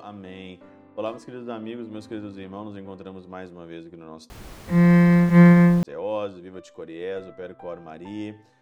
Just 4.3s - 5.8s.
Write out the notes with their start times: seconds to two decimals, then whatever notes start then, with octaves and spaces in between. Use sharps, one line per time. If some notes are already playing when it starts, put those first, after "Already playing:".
4.70 F3
5.32 F3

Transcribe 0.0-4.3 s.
Amém. Olá, meus queridos amigos, meus queridos irmãos, nos encontramos mais uma vez aqui no nosso